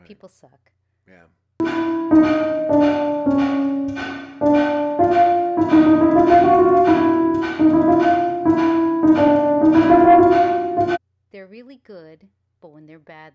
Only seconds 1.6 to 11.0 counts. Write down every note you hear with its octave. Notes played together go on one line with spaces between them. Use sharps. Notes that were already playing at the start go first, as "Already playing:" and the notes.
Already playing: E4
D#4
D4
C#4
D4
F4
E4
D#4
D#4
E4
F4
F4
F#4
F4
E4
D#4
E4
F4
E4
D#4
D4
D#4
E4
F4
F#4
F4
F4